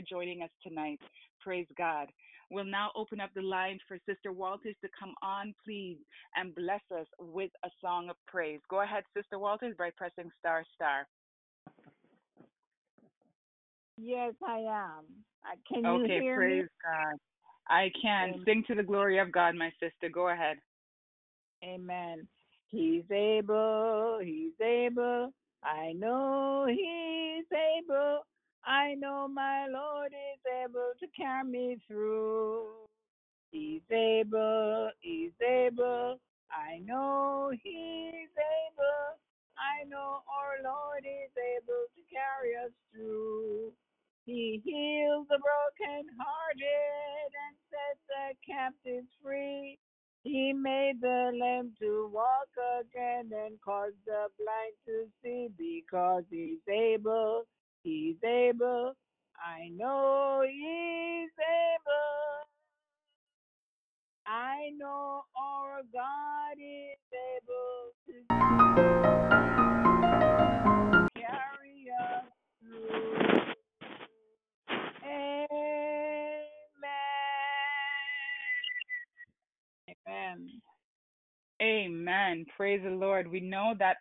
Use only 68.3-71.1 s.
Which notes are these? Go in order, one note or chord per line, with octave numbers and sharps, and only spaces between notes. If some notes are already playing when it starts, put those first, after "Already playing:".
Already playing: A#1 A#5
C6
A#2
D#6
F3 C5
A#1 D#5
A#1 F6
A#2 D#6
F3 C6
F5
A#1
D#5
G#1 F5
G#2 C6
F3 F6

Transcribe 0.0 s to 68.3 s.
joining us tonight. Praise God. We'll now open up the lines for Sister Walters to come on, please, and bless us with a song of praise. Go ahead, Sister Walters, by pressing star star. Yes, I am. Can you Okay, hear praise me? God. I can. Amen. Sing to the glory of God, my sister. Go ahead. Amen. He's able, he's able. I know he's able. I know my Lord is able to carry me through. He's able, he's able. I know he's able. I know our Lord is able to carry us through. He heals the brokenhearted and sets the captives free. He made the lame to walk again and caused the blind to see because he's able, he's able. I know he's able. I know our God is able to